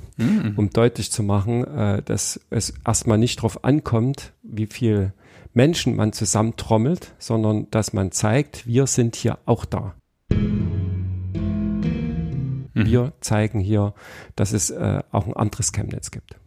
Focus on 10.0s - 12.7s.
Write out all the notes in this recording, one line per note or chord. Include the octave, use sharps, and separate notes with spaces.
G2 A#2 E3 G#3
F#2
G#1 G#2 E3
A1 D2 E3 A#3
C3